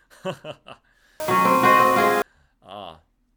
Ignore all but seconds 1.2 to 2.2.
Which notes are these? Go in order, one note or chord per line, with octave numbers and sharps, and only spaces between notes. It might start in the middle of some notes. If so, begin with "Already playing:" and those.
Already playing: D#4
F#3 C#4
C4
F#4 C5 D#5
C4
F4 G#4 D#5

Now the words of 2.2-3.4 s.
啊，